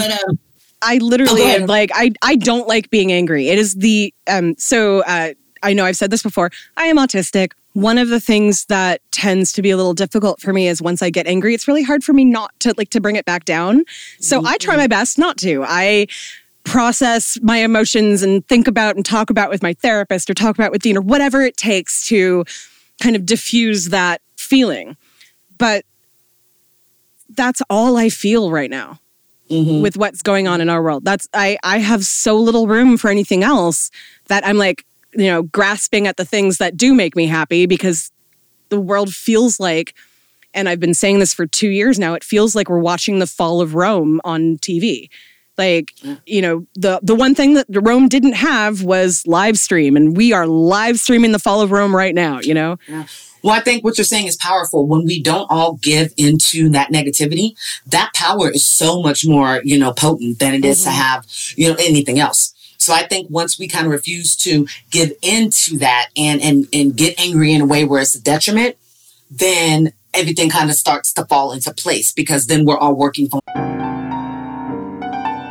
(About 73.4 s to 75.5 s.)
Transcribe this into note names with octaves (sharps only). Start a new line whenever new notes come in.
F#5
D2 C3 D#3 F#3 G5
G5
A5
A#5
F#2 D3 G3 A#3
F#5
G5
A5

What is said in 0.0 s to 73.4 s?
but, um, I Oh, literally go am like I I don't like being angry. It is the um so uh I know I've said this before. I am autistic. One of the things that tends to be a little difficult for me is once I get angry, it's really hard for me not to like to bring it back down. So I try my best not to. I process my emotions and think about and talk about with my therapist or talk about with Dean or whatever it takes to kind of diffuse that feeling. But that's all I feel right now mm-hmm. with what's going on in our world. That's I I have so little room for anything else that I'm like, you know, grasping at the things that do make me happy because the world feels like and I've been saying this for 2 years now, it feels like we're watching the fall of Rome on TV. Like, you know, the the one thing that Rome didn't have was live stream and we are live streaming the fall of Rome right now, you know. Well, I think what you're saying is powerful. When we don't all give into that negativity, that power is so much more, you know, potent than it is to mm-hmm. have, you know, anything else. So I think once we kind of refuse to give into that and and and get angry in a way where it's a detriment, then everything kind of starts to fall into place because then we're all working from